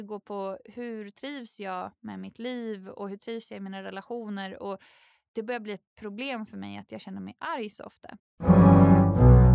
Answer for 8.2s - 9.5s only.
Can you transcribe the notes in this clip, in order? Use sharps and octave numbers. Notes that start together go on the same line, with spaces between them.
G1 F2 E3 F#3 G3 C#4
B1 B2